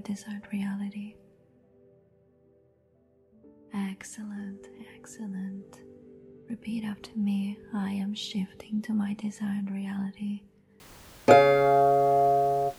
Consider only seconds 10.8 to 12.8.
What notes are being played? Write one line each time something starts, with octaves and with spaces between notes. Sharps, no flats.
C#3 F5